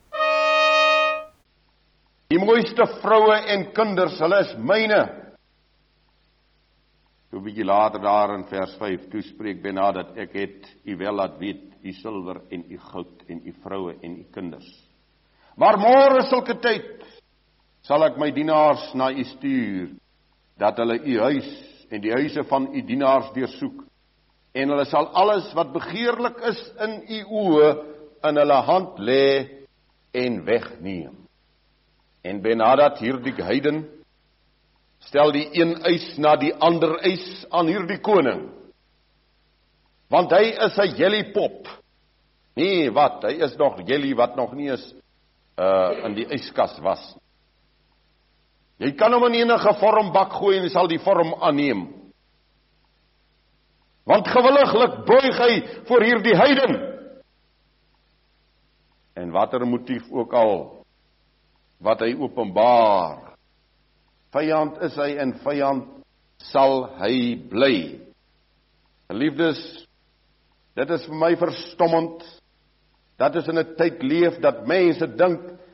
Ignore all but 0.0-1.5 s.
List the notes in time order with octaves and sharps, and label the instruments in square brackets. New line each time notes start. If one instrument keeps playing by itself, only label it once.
[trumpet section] D4 C#5 D#5